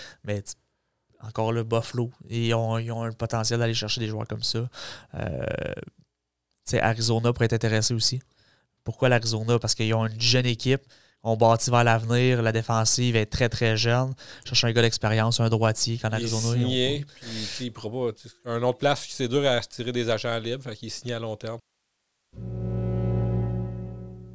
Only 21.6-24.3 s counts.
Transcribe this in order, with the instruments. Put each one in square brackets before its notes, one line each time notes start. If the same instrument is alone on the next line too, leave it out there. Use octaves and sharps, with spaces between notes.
[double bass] A#1 F#3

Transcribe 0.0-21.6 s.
Mais encore là, Buffalo, ils ont, ils ont un potentiel d'aller chercher des joueurs comme ça. Euh, Arizona pourrait être intéressé aussi. Pourquoi l'Arizona? Parce qu'ils ont une jeune équipe on bâtit vers l'avenir. La défensive est très, très jeune. Je cherche un gars d'expérience, un droitier qu'en Arizona. Il est signé, puis il pourra pas. Un autre place, c'est dur à tirer des agents libres. Fait qu'il est signé à long terme.